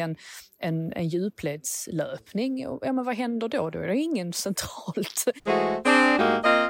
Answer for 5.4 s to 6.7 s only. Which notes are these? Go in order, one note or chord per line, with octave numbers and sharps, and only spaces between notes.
E3 G#3 A3 F#4 G#4 C5
C4 D4 G#4
A2 G#3 A#3 D#4 F#4 G4
A#3 C4 F4 D#5